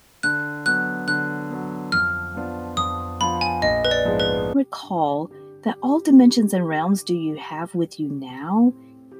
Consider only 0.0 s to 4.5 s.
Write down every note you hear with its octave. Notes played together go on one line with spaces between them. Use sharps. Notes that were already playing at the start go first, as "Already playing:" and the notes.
D3 F#6
F#3 B3 F#6
D3 F#6
F#3 B3
F2 F6
F3 B3 D4 F4
F2 D#6
F3 B3 D4 F4 B5
G#5
A#1 D#5
B4
D5
G#2 F3 G#3 B3
B4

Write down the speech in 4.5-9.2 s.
recall that all dimensions and realms do you have with you now,